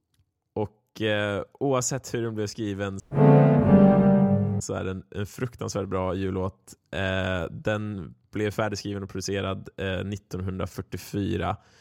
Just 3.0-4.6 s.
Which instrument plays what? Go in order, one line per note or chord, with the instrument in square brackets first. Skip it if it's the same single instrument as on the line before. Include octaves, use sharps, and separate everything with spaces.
[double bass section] D3 F3 G#3 A3 B3 C4
F#1 F#2 D3 G3 G#3 A#3
G#2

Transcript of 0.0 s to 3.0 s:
och eh, oavsett hur den blev skriven